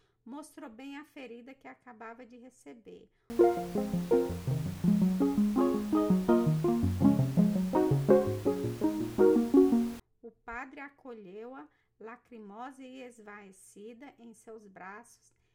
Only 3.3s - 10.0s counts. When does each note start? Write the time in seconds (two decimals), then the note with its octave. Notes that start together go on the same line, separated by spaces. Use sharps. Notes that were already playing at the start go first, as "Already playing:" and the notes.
Already playing: A#3
3.39 F4 A#4 F5
3.57 F3
3.75 G#3 C4
3.93 F3
4.11 C4 F4 A#4
4.29 F2
4.47 C3 D#3
4.66 F#2
4.84 F3 G#3
5.02 F#3
5.20 C#4 G#4
5.38 G#3
5.56 C4 F4 G#4 C#5
5.74 G#3
5.93 D#4 G#4 D#5
6.10 F#3
6.28 A#3 F4 A#4 D#5
6.46 D#3
6.64 A#3 F4
6.83 F#2
7.01 C#3 F3 G#3 C#4
7.19 C3
7.37 F3 G#3
7.55 F#3
7.73 C4 D#4 F#4
7.91 C#3
8.09 G#3 C#4 F#4 C5
8.27 G#2
8.45 F#3 C#4 G#4
8.64 A#2
8.81 G#3 D#4
9.00 A#2
9.18 G#3 D#4 F#4 A#4
9.36 A#3
9.54 C#4 F#4
9.72 A#3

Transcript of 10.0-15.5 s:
O padre acolheu-a, lacrimosa e esvaecida, em seus braços,